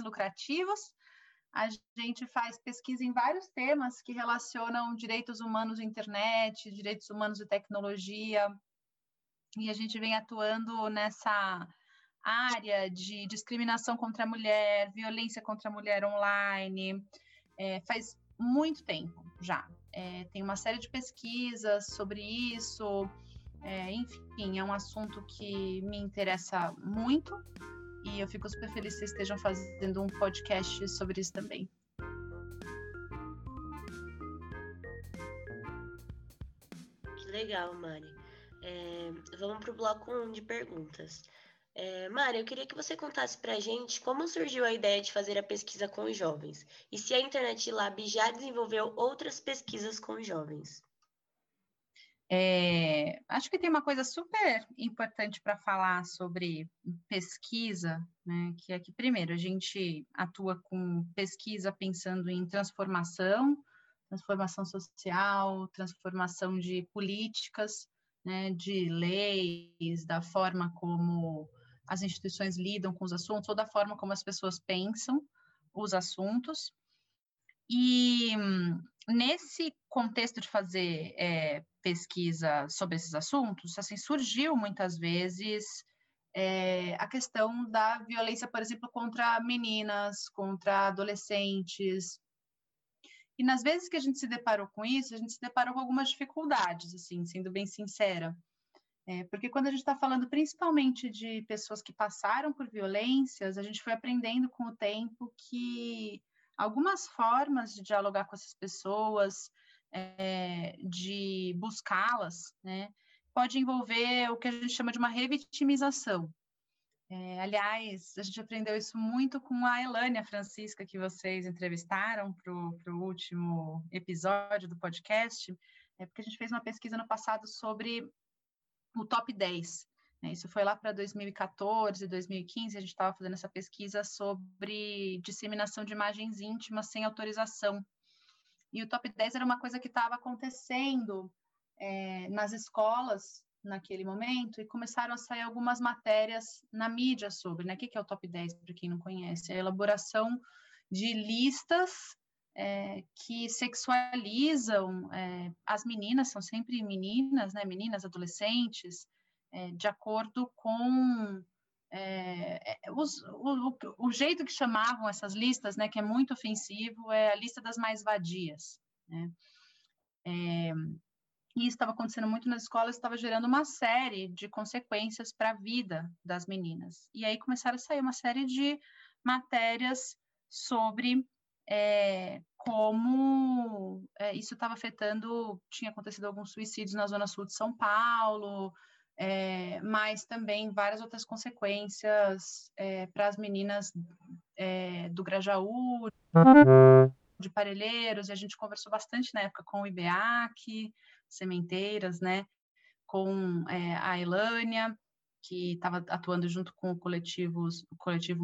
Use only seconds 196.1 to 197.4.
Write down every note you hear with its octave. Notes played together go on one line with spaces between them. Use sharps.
E3
C4
D4
C3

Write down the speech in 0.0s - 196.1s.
lucrativos, a gente faz pesquisa em vários temas que relacionam direitos humanos e internet, direitos humanos e tecnologia, e a gente vem atuando nessa área de discriminação contra a mulher, violência contra a mulher online, é, faz muito tempo já. É, tem uma série de pesquisas sobre isso, é, enfim, é um assunto que me interessa muito e eu fico super feliz que vocês estejam fazendo um podcast sobre isso também. Que legal, Mari. É, vamos para o bloco 1 de perguntas. É, Mari, eu queria que você contasse para a gente como surgiu a ideia de fazer a pesquisa com os jovens e se a Internet Lab já desenvolveu outras pesquisas com jovens. É, acho que tem uma coisa super importante para falar sobre pesquisa, né, que é que, primeiro, a gente atua com pesquisa pensando em transformação, transformação social, transformação de políticas, né, de leis, da forma como as instituições lidam com os assuntos, ou da forma como as pessoas pensam os assuntos. E nesse contexto de fazer é, pesquisa sobre esses assuntos, assim, surgiu muitas vezes é, a questão da violência, por exemplo, contra meninas, contra adolescentes. E nas vezes que a gente se deparou com isso, a gente se deparou com algumas dificuldades, assim, sendo bem sincera. É, porque quando a gente está falando principalmente de pessoas que passaram por violências, a gente foi aprendendo com o tempo que algumas formas de dialogar com essas pessoas, é, de buscá-las, né, pode envolver o que a gente chama de uma revitimização. É, aliás, a gente aprendeu isso muito com a Elânia Francisca, que vocês entrevistaram para o último episódio do podcast, é porque a gente fez uma pesquisa no passado sobre o top 10 né? Isso foi lá para 2014, 2015, a gente estava fazendo essa pesquisa sobre disseminação de imagens íntimas sem autorização. E o top 10 era uma coisa que estava acontecendo é, nas escolas naquele momento, e começaram a sair algumas matérias na mídia sobre, né? O que é o top 10, para quem não conhece? É a elaboração de listas é, que sexualizam é, as meninas, são sempre meninas, né? Meninas, adolescentes, é, de acordo com é, é, os, o, o, jeito que chamavam essas listas, né, que é muito ofensivo, é a lista das mais vadias. Né? É, e estava acontecendo muito nas escolas, estava gerando uma série de consequências para a vida das meninas. E aí começaram a sair uma série de matérias sobre é, como é, isso estava afetando, tinha acontecido alguns suicídios na zona sul de São Paulo, é, mas também várias outras consequências é, para as meninas é, do Grajaú,